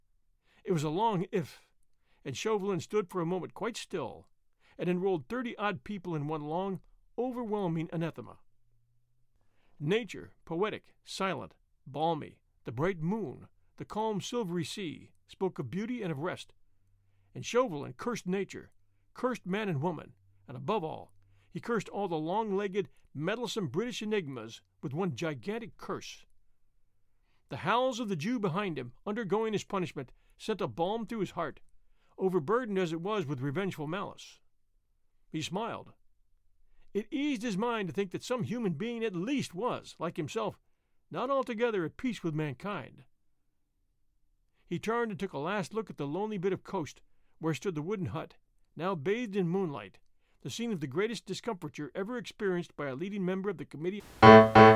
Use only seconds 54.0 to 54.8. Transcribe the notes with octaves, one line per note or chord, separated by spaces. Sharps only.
A2 A3
A2 A3